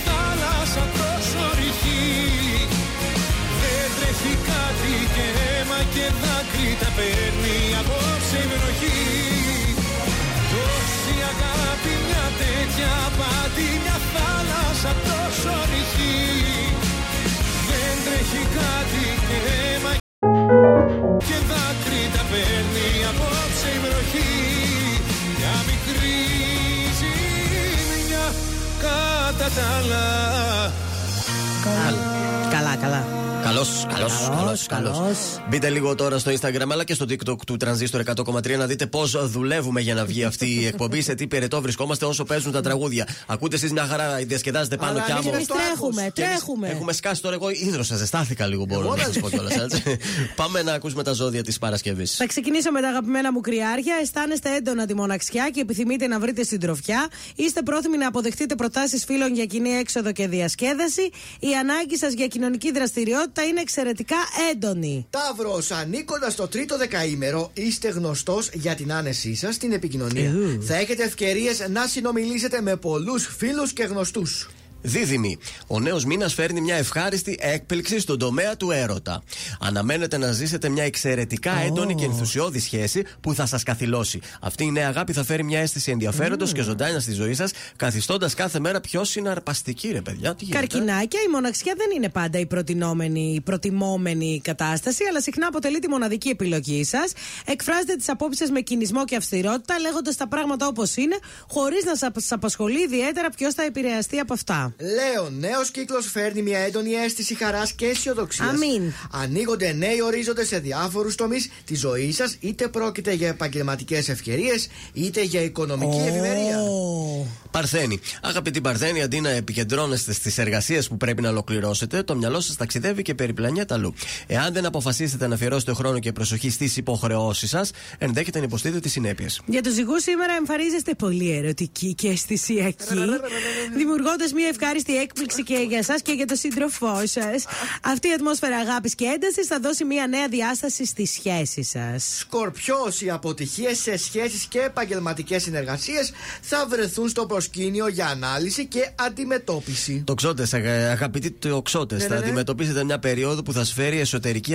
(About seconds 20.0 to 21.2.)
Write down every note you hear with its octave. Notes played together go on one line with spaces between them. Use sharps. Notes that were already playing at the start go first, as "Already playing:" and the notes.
A2 G#4
A#3 B4
D5
D#2 C#5
F#3 D5